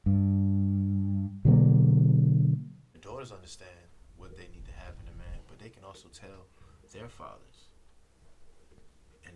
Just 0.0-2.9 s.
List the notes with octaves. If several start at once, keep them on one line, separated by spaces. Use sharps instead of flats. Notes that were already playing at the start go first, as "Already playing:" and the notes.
G2
B2 D3 F#3 A#3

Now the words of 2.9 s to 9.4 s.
daughters understand what they need to have in a man, but they can also tell their fathers and